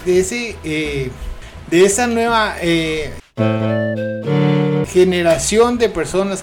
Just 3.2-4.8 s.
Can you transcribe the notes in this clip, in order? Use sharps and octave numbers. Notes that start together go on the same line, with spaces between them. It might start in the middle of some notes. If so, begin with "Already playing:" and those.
A2 C5
C5
D5
C5
D3 F#3 A#4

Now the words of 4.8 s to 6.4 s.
generación de personas